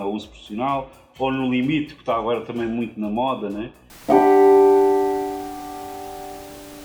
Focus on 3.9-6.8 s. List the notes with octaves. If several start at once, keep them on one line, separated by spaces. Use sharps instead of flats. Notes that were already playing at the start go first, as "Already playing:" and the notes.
D4 G4 F#5 B5